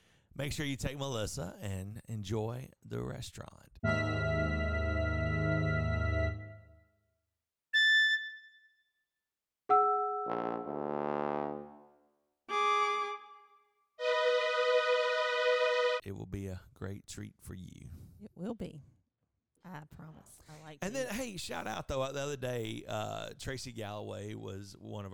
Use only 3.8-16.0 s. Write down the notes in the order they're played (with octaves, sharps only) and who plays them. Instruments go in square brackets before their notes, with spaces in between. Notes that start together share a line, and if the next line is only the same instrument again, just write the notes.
[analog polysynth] D#2 G#2 E5 F6 B6
[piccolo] A6
[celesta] G#4 F#5 E6
[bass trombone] A#1
D2
[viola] G#4 D6
[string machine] B4 D#5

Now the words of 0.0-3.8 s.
make sure you take Melissa and enjoy the restaurant.